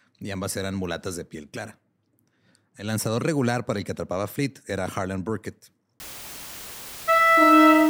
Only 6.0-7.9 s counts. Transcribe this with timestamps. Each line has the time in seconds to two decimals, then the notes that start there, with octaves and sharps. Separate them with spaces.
7.08 E5
7.38 D#4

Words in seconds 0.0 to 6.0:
y ambas eran mulatas de piel clara. El lanzador regular para el que atrapaba Fleet era Harlan Burkett.